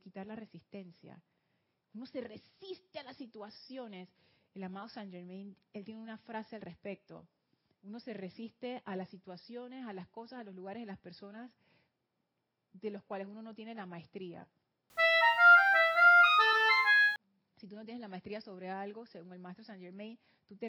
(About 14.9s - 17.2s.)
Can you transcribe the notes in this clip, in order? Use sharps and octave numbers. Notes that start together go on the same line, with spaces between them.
E5
A#5
F5
G5
E5
F5
D#6
A4
A4
C6
G#5